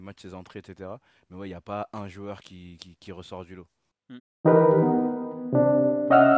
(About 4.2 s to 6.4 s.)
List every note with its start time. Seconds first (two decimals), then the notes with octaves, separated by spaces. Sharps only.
4.45 D#3 E3 D#4 G4 A#4 B4
4.82 B3
5.53 C3 D4
6.10 C#4 D#5 E5 F#5 E6 F6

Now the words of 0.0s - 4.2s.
matchs, ses entrées, etc. Mais ouais, il n'y a pas un joueur qui, qui, qui ressort du lot.